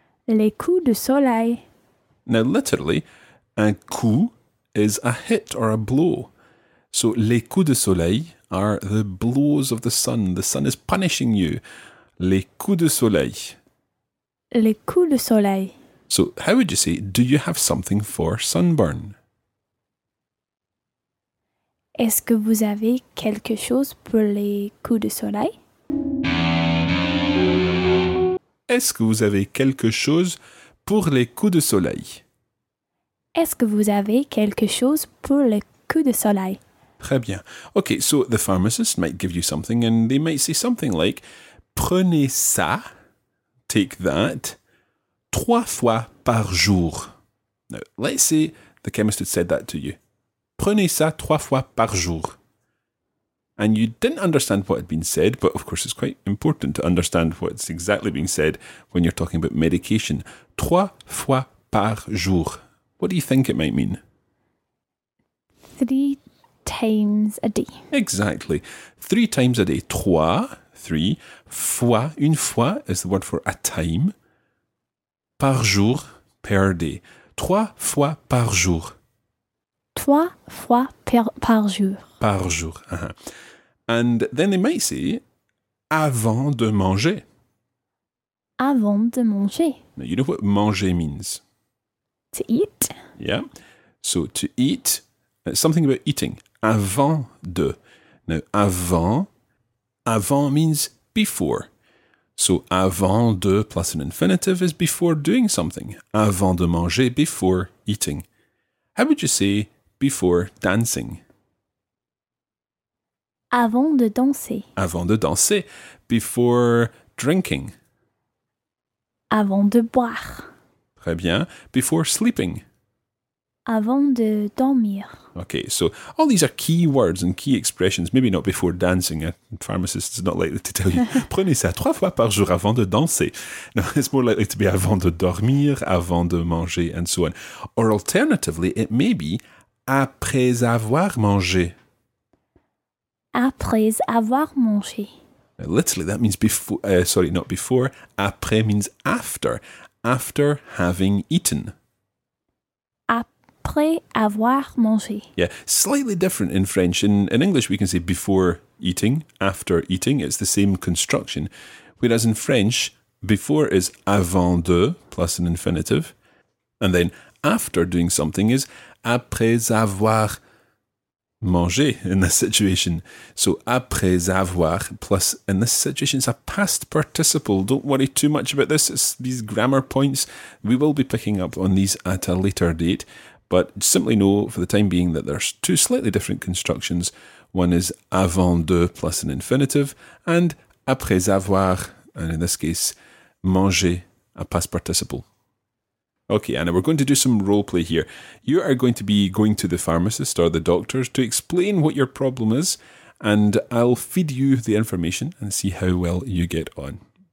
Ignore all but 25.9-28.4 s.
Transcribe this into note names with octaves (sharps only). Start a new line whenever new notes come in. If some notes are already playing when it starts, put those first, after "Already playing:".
Already playing: C#4 D#4 E4
C4
E2 C#4
F2 C#4
D4
D4
F#4
F#4
F#4
F#4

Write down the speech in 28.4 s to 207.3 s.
Est-ce que vous avez quelque chose pour les coups de soleil? Est-ce que vous avez quelque chose pour le coups de soleil? Très bien. Okay, so the pharmacist might give you something and they might say something like Prenez ça, take that, trois fois par jour. Now, let's say the chemist had said that to you. Prenez ça trois fois par jour. And you didn't understand what had been said, but of course it's quite important to understand what's exactly being said when you're talking about medication. Trois fois par jour. What do you think it might mean? Three times a day. Exactly. Three times a day. Trois, three. Fois, une fois is the word for a time. Par jour, per day. Trois fois par jour. Trois fois per, par jour. Par jour. uh-huh. And then they might say, avant de manger. Avant de manger. Now, you know what manger means? To eat. Yeah. So to eat, it's something about eating. Avant de. Now, avant, avant means before. So avant de plus an infinitive is before doing something. Avant de manger, before eating. How would you say before dancing? Avant de danser. Avant de danser, before drinking. Avant de boire. Très bien. Before sleeping. Avant de dormir. Okay, so all these are key words and key expressions. Maybe not before dancing. A pharmacist is not likely to tell you, prenez ça trois fois par jour avant de danser. No, it's more likely to be avant de dormir, avant de manger, and so on. Or alternatively, it may be après avoir mangé. Après avoir mangé. Now, literally, that means before, uh, sorry, not before. Après means after. After having eaten. Après avoir mangé. Yeah, slightly different in French. In, in English, we can say before eating, after eating. It's the same construction. Whereas in French, before is avant de plus an infinitive. And then after doing something is après avoir mangé in this situation. So après avoir plus in this situation it's a past participle. Don't worry too much about this. It's these grammar points. We will be picking up on these at a later date. But simply know for the time being that there's two slightly different constructions. One is avant de plus an infinitive, and après avoir, and in this case, manger, a past participle. Okay, Anna, we're going to do some role play here. You are going to be going to the pharmacist or the doctors to explain what your problem is, and I'll feed you the information and see how well you get on.